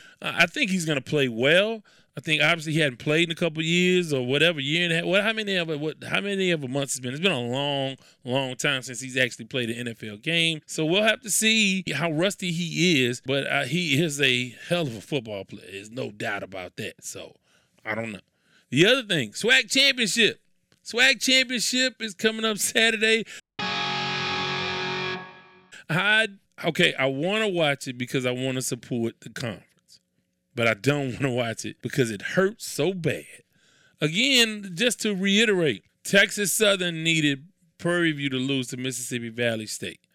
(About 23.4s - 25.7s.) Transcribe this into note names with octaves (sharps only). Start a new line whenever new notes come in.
F#3 G#4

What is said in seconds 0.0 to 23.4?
I think he's going to play well. I think obviously he hadn't played in a couple years or whatever year and a half. What how many of what how many of a months it's been? It's been a long, long time since he's actually played an NFL game. So we'll have to see how rusty he is. But uh, he is a hell of a football player. There's no doubt about that. So I don't know. The other thing, SWAC championship. SWAC championship is coming up Saturday.